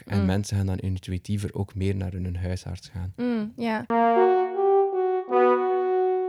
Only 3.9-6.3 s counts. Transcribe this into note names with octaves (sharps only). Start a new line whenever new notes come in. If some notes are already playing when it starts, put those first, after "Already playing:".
Already playing: A#3
F#4
G4
F#4
B3 F#4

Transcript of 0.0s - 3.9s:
En Mm. mensen gaan dan intuïtiever ook meer naar hun huisarts gaan. Mm, ja.